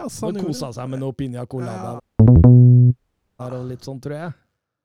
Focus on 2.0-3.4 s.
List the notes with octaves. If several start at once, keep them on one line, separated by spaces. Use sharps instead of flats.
A2
B2
E2
B2